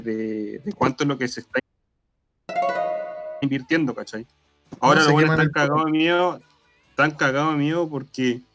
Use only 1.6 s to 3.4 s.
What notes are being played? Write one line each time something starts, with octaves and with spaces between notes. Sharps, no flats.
E5
F5
C#5
B4
D#5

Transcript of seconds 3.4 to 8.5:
invirtiendo, ¿cachai? Ahora No los están cagados de miedo, están cagados de miedo porque,